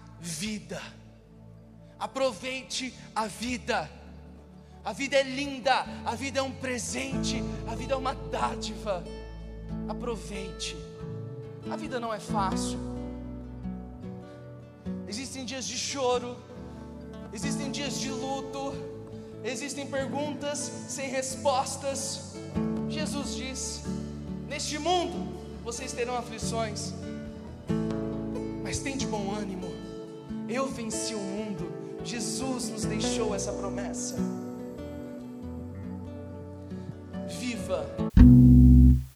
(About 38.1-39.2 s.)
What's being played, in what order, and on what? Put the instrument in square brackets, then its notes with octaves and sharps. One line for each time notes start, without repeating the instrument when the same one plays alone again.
[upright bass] C2 B3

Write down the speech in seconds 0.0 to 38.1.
vida. Aproveite a vida. A vida é linda, a vida é um presente, a vida é uma dádiva. Aproveite. A vida não é fácil. Existem dias de choro, existem dias de luto, existem perguntas sem respostas. Jesus diz: Neste mundo vocês terão aflições, mas tem de bom ânimo. Eu venci o mundo. Jesus nos deixou essa promessa. Viva